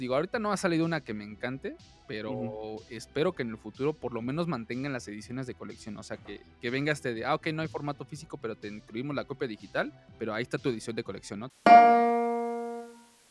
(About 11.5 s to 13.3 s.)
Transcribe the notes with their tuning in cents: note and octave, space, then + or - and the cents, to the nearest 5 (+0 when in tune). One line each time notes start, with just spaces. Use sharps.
A#3 +15